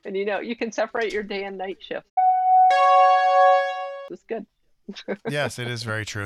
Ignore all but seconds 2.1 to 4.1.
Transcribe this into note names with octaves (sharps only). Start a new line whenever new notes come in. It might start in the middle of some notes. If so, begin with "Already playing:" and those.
F#5
C#5